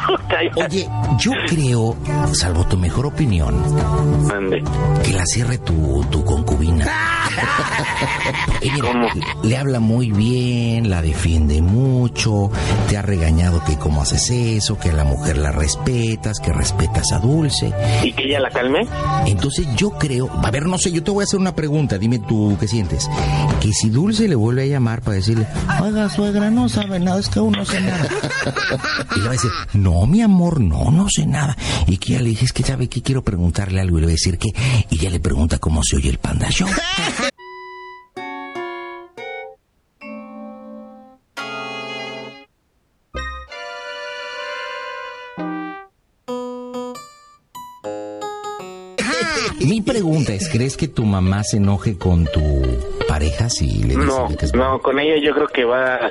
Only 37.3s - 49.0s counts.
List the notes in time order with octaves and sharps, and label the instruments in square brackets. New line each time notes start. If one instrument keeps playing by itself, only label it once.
[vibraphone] F#4 [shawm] B5
[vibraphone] C#4 A5 [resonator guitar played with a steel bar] F#4 [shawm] C#5
[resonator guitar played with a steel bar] F4 [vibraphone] B5
[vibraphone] A4 C5 G5 [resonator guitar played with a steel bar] A#4 [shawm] F#5
[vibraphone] A3 C#4 D5 [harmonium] C4
[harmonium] C3 A3 [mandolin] C#4 F5 D#6 [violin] G#4 [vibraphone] G5
[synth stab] C2 C5 A#6 [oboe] D#6
[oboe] B4 [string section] D5 F6 F#6 [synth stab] F5
[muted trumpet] C5
[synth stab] F3 D#4 [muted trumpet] G4
[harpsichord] B3
B3
D5
B5
G#2
G#4
G#4
F#3